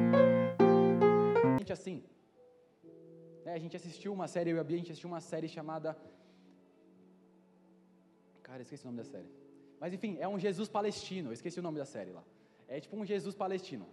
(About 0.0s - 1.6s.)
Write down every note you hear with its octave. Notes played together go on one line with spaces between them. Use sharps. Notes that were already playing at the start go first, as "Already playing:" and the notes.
Already playing: A#2 F3
C#5
C5
A#2 F3 G4
G#4
A#4
C3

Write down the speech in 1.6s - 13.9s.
gente assim. É, a gente assistiu uma série, eu e a Bia, a gente assistiu uma série chamada. Cara, esqueci o nome da série. Mas enfim, é um Jesus palestino, eu esqueci o nome da série lá. É tipo um Jesus palestino,